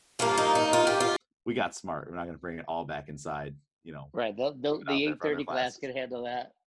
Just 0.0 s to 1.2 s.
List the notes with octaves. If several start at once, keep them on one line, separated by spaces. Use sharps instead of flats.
G2 F3 A#3 F4
D#4
D#4
F4
G4
F4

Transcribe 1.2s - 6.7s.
we got smart. We're not gonna bring it all back inside. You know, Right. The, the, out the there eight for other thirty class could handle that.